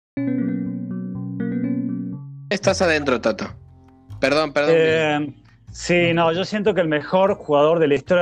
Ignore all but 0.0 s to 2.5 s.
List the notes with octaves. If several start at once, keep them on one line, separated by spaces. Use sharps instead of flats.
B2 C#4
B3
F#3 A#3
B3
B2
F#3
B2
F#3 A#3
B3
B2 C#4
F#3
C#3